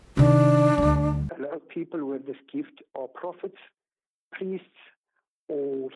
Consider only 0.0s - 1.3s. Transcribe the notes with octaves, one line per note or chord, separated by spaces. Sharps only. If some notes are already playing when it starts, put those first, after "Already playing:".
C3 D#3 D4
D2 G3